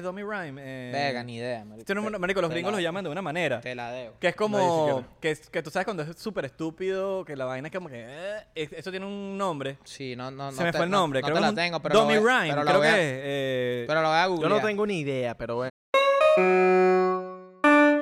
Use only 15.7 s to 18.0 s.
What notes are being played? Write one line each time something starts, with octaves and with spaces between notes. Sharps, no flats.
C#5
D#5
F#3
D4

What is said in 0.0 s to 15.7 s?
Dummy Rhyme. Eh, Verga, ni idea, marico. Tiene un- marico, los Te gringos lo llaman de una manera. Te la debo. Que es No, como. siquiera. que, es- que tú sabes cuando es súper estúpido, que la vaina es como que. eh, es- eso tiene un nombre. Sí, no, no, Se no me te- fue el no- nombre. No, creo te que la es tengo, pero Dummy Rhyme. pero lo creo que es. eh, Pero lo voy a Yo no tengo ni idea, pero bueno.